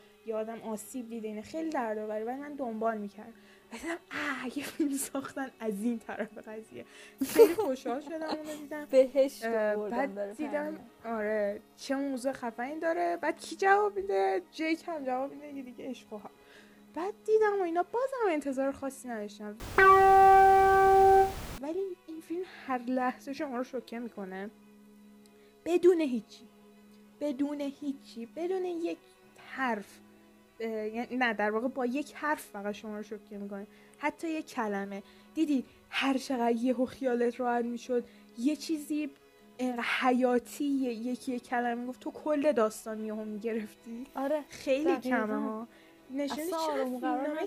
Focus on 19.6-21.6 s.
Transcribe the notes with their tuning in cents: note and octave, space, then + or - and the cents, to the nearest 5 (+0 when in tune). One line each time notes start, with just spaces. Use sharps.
G4 -25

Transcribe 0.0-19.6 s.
یه آدم آسیب دیده اینه. خیلی دردآوره ولی من دنبال می‌کردم. مثلا اه یه فیلم ساختن از این طرف قضیه. خیلی خوشحال شدم اونو دیدم. برای بعد دیدم. آره چه موضوع خفنی داره. بعد کی جواب میده؟ جیک هم جواب میده که دیگه عشق. بعد دیدم و اینا بازم انتظار خاصی نداشتم.